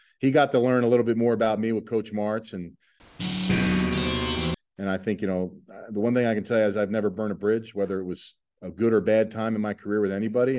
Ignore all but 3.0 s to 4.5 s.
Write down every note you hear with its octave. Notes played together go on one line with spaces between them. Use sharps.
D3 F#3
D#2 B2
G4 C5
E3